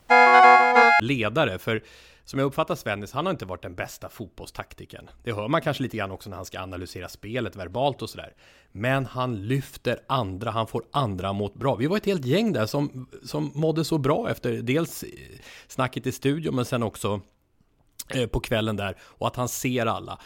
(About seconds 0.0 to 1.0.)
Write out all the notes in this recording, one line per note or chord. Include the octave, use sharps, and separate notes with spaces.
B3 F5 G#5
F#4
F#5
B3 F5 G#5
B3
A#3 F5 G#5